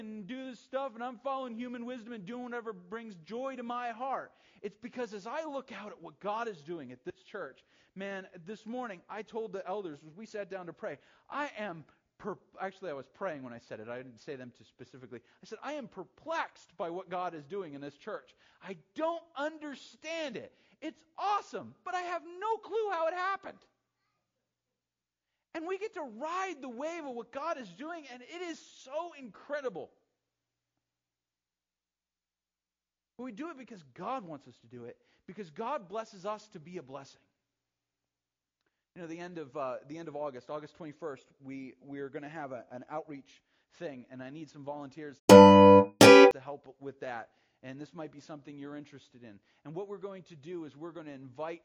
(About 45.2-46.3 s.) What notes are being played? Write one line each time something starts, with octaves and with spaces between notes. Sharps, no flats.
G2 B4
C#4 G4 B4